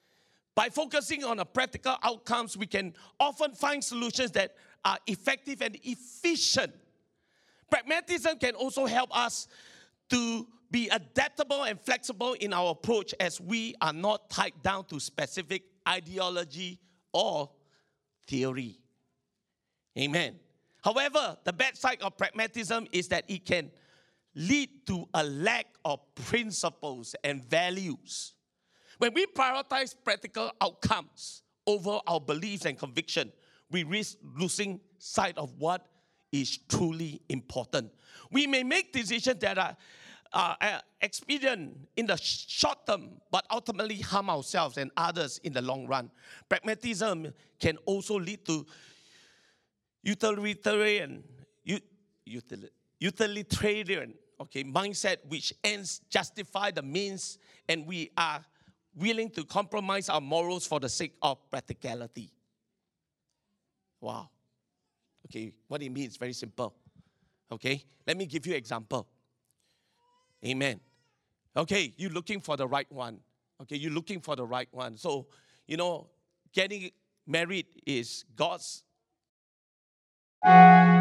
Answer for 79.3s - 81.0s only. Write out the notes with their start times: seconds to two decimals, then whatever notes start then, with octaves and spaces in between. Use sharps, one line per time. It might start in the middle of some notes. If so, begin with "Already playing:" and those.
80.44 F3 F#4 G#4 F#5 G#5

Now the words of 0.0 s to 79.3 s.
By focusing on the practical outcomes, we can often find solutions that are effective and efficient. Pragmatism can also help us to be adaptable and flexible in our approach as we are not tied down to specific ideology or theory. Amen. However, the bad side of pragmatism is that it can lead to a lack of principles and values. When we prioritize practical outcomes over our beliefs and conviction, we risk losing sight of what is truly important. We may make decisions that are uh, expedient in the short term, but ultimately harm ourselves and others in the long run. Pragmatism can also lead to utilitarian, utilitarian okay, mindset which ends justify the means and we are willing to compromise our morals for the sake of practicality. Wow. Okay, what it means very simple. Okay, let me give you example. Amen. Okay, you're looking for the right one. Okay, you're looking for the right one. So, you know, getting married is God's